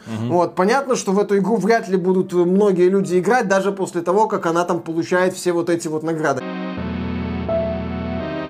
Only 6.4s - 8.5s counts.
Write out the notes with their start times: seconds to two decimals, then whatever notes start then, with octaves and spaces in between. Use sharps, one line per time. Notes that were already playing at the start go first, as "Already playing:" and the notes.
Already playing: F#3 C4 D#4
6.77 E2 B2 F#3 A3
7.48 E2 B2 F#3 A3 E5
8.19 D#3 G3 C4 D#4